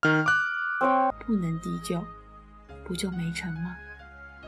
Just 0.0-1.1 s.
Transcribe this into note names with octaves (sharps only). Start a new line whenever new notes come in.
D#3 F6
D6 F#6
C4 C#5 G5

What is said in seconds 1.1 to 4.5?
不能低就，不就没成吗？”